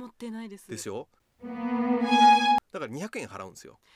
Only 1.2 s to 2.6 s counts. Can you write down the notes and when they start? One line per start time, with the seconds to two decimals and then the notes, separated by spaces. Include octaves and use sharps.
1.43 A#3 B3
2.07 G#5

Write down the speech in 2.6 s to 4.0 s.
だから200円払うんですよ。